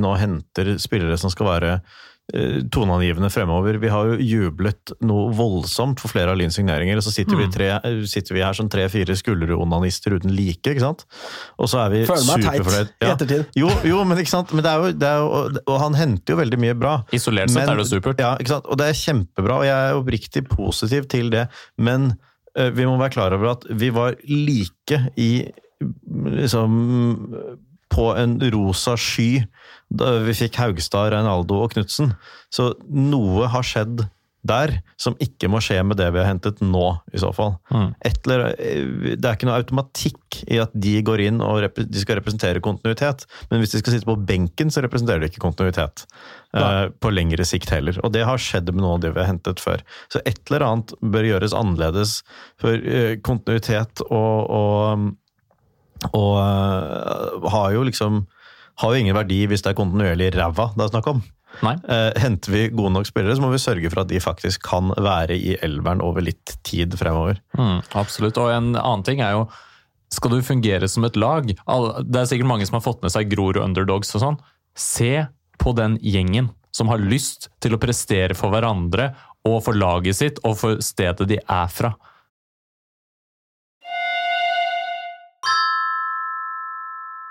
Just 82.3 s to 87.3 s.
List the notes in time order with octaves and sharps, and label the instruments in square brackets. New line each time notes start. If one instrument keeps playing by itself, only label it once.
[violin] F5 F#5
[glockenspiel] C6 C#6 E6 G#6 A6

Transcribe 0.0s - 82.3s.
nå henter spillere som skal være toneangivende fremover. Vi har jo jublet noe voldsomt for flere av Lyns signeringer, og så sitter, mm. vi, tre, sitter, vi, her som tre-fire skulderonanister uten like, ikke sant? Og så er vi superfornøyd. Ja. i ettertid. Jo, jo, men ikke sant? Men det er jo, det er jo, og han henter jo veldig mye bra. Isolert sett er det supert. Ja, ikke sant? Og det er kjempebra, og jeg er oppriktig positiv til det, men uh, vi må være klar over at vi var like i liksom på en rosa sky da vi fikk Haugstad, Reinaldo og Knutsen. Så noe har skjedd der som ikke må skje med det vi har hentet nå, i så fall. Mm. Etler, det er ikke noe automatikk i at de går inn og de skal representere kontinuitet, men hvis de skal sitte på benken, så representerer de ikke kontinuitet. Uh, på lengre sikt heller. Og det har skjedd med noe av det vi har hentet før. Så et eller annet bør gjøres annerledes, for uh, kontinuitet og, og og uh, har jo liksom har jo ingen verdi hvis det er kontinuerlig ræva det er snakk om. Uh, henter vi gode nok spillere, så må vi sørge for at de faktisk kan være i elveren over litt tid fremover. Mm, absolutt. Og en annen ting er jo Skal du fungere som et lag Det er sikkert mange som har fått med seg Grorud Underdogs og sånn. Se på den gjengen som har lyst til å prestere for hverandre og for laget sitt og for stedet de er fra.